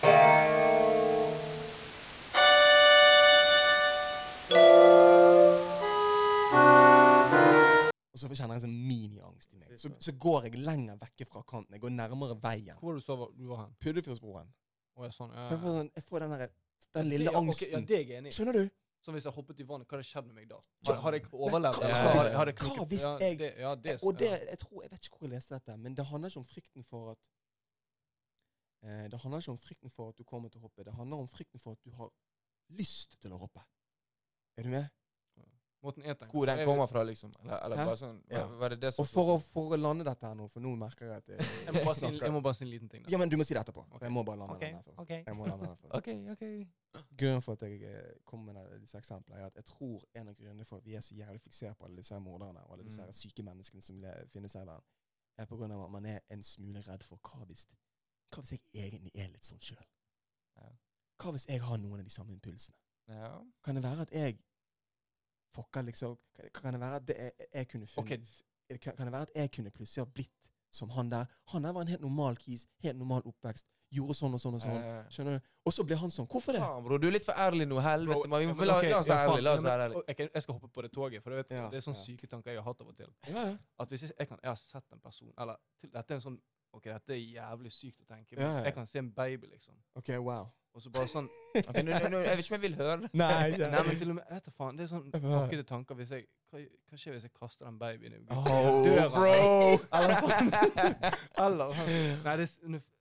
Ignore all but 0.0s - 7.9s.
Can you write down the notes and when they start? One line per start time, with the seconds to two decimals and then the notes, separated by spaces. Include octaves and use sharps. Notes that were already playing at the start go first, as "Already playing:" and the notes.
0.03 D#3 G3 A3 A#3
2.34 D5 F#5
4.51 F3 B4 D5 E5
5.81 G#4 B5
6.52 C3 D4 F#4
7.31 D3 D#3 D#4 F4 B4
7.52 A#4